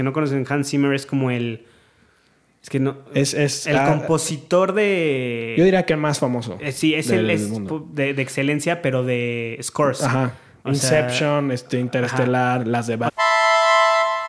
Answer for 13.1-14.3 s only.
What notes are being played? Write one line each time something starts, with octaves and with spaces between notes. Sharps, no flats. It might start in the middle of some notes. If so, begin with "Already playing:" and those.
E5 A5 B5 C6